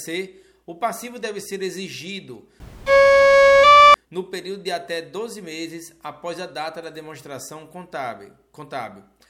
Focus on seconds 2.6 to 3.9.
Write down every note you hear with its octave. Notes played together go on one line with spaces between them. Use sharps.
C#5
D5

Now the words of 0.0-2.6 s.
C. O passivo deve ser exigido